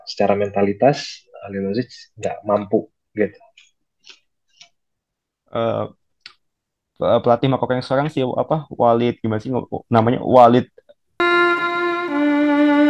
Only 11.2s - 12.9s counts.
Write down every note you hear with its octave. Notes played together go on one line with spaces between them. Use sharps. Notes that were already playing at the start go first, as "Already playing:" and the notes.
Already playing: F4
F4
D4